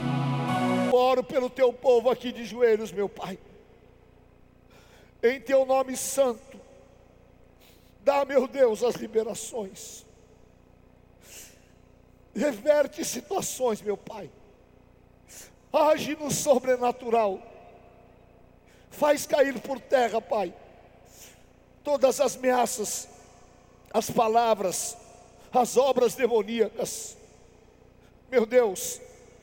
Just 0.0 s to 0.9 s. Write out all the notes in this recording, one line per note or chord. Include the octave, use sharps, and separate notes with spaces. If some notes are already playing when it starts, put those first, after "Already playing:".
Already playing: C#3 E3 B3
B2 F#3 B3 C#5 F#5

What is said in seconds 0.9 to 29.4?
oro pelo teu povo aqui de joelhos, meu Pai. Em teu nome santo, dá, meu Deus, as liberações. Reverte situações, meu Pai. Age no sobrenatural. Faz cair por terra, Pai, todas as ameaças, as palavras, as obras demoníacas. Meu Deus,